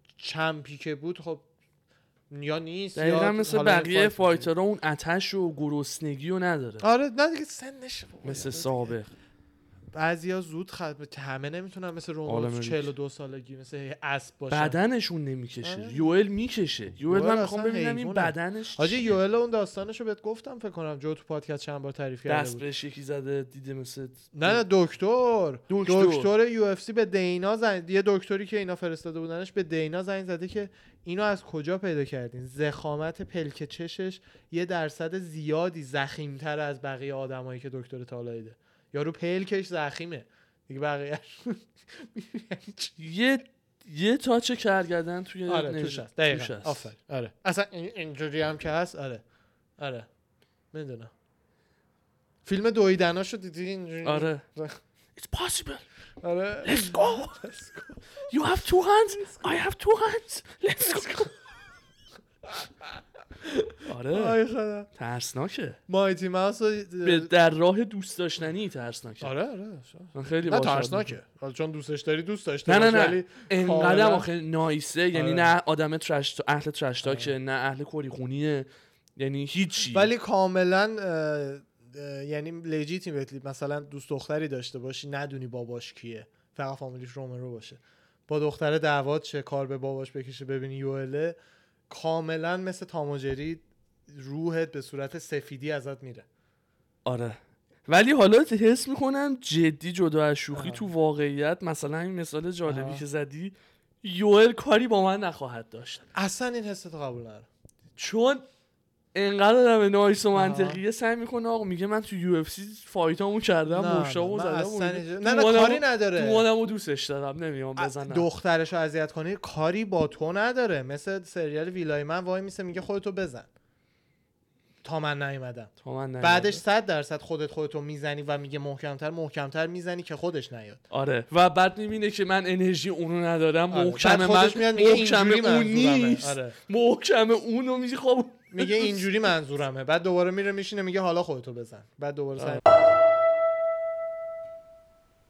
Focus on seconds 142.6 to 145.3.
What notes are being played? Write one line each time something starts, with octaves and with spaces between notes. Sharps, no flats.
E5 E6